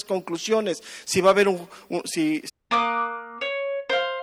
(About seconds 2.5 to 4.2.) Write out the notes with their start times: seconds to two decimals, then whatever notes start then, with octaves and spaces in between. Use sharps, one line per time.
2.71 A#3 D6 D#6 F#6
3.41 C#5
3.89 C5 F5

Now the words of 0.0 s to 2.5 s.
conclusiones. Si va, a haber un, si,